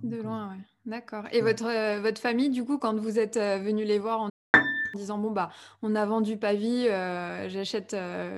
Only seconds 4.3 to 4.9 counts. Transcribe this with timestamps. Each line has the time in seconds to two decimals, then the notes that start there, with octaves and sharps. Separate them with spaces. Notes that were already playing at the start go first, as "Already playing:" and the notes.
4.54 A6